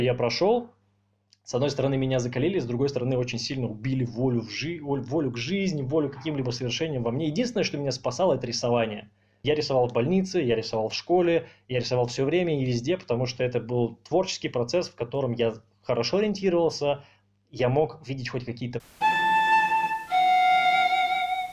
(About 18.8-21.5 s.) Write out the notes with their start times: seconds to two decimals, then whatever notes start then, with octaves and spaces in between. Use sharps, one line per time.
19.02 A5
20.11 F5 F#5